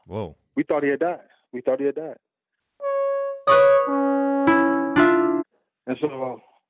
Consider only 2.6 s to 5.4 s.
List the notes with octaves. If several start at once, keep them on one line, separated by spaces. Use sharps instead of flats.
C#5
B4 C#5 C#6 D#6
C#4
E4
D4 F4 E5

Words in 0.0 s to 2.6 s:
Whoa. We thought he had died. We thought he had died,